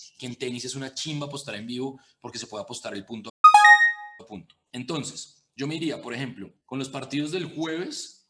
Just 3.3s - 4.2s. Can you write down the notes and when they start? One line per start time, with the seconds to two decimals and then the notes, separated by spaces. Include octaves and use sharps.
3.44 D#6
3.54 G#5
3.64 A#6